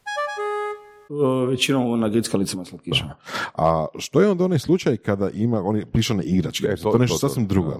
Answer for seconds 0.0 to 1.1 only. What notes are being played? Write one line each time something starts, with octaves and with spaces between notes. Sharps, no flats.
G#5
D5
G#5
G#4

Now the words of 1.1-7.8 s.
većinom na grickalicama i slatkišama. A što je onda onaj slučaj kada ima oni plišane igračke? E, to, to- je nešto to- to, sasvim drugo, da.